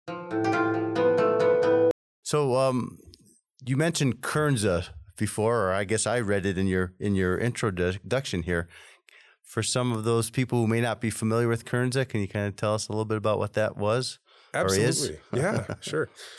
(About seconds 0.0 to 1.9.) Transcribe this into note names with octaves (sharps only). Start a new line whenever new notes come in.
F3
A2
G4
A2 F4
F3
F3 B3
F3 A3
F3 B3
A2 B3